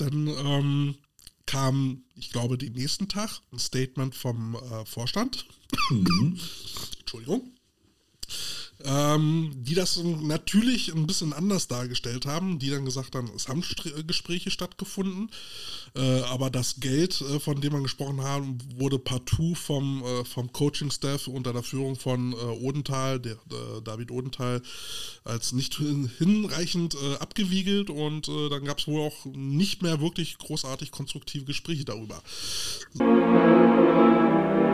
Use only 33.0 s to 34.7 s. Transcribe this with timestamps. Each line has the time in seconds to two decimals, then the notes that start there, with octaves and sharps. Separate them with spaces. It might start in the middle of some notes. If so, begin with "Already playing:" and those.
Already playing: F3 A#3 C#4
33.34 E3 E4
33.80 E3 E4
34.27 E3 G3 A#3 C#4